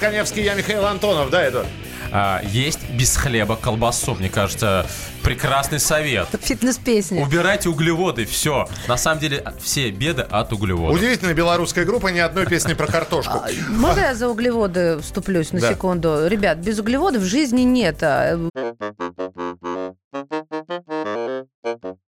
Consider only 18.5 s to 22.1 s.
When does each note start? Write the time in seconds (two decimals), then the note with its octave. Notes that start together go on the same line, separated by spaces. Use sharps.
18.56 C3
18.62 A#2
18.81 G#2
19.00 F2
19.19 F#2
19.38 F2
19.64 F2
19.75 F#2
20.14 C#3
20.32 D#3
20.52 D#3
20.70 F3
20.90 D#3
21.05 G#2
21.16 A#2
21.27 C3
21.65 A#2
21.84 F#2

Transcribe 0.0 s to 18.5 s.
Коневский, я Михаил Антонов. Да, Эдуард? А, есть без хлеба колбасу. Мне кажется, прекрасный совет. Фитнес-песня. Убирайте углеводы, все. На самом деле, все беды от углеводов. Удивительно, белорусская группа, ни одной песни про картошку. А, можно я за углеводы вступлюсь на секунду? Ребят, без углеводов жизни нет, а,